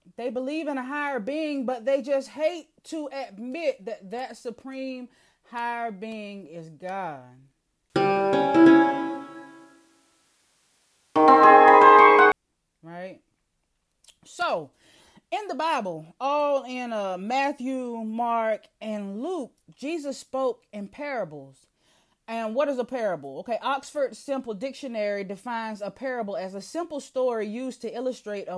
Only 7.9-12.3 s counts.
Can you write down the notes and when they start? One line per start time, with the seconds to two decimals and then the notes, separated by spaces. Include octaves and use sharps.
7.96 G3
8.33 C#4
8.54 E4
8.66 C#4
11.16 D#3
11.28 C4
11.43 G#4
11.68 B5
11.81 C5
11.98 C#6
12.18 F#5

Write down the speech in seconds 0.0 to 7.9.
They believe in a higher being, but they just hate to admit that that supreme higher being is God.